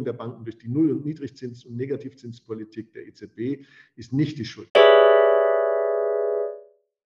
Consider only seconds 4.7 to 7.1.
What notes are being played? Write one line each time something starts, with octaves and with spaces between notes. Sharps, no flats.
G4 G#4 B4 C#5 D5 E5